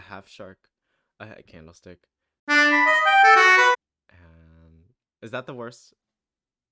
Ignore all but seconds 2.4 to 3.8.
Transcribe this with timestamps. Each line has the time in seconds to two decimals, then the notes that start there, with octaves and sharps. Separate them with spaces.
2.49 D4
2.72 B5
2.86 D#5
3.06 G5
3.24 A4
3.36 F#4
3.58 B4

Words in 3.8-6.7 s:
and is that the worst?